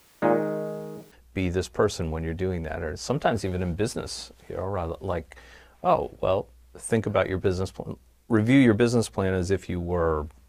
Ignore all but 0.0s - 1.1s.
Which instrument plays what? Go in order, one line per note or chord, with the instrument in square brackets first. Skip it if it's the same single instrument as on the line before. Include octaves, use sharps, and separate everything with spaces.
[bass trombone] A#2 [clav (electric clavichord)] D#3 G#3 D#4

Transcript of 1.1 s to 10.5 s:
be this person when you're doing that. Or sometimes even in business you know like oh well think about your business plan review your business plan as if you were